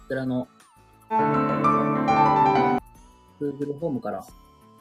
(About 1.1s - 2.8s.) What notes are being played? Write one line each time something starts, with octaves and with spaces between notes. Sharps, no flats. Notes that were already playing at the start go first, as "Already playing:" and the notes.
Already playing: A3 A5
D3
C4 E6
D3 E6
A3 D6
D3
C4
D3 G5
A5
G3 B5
A5
C3 G5
B3 F#5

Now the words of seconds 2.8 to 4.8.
Google フォームから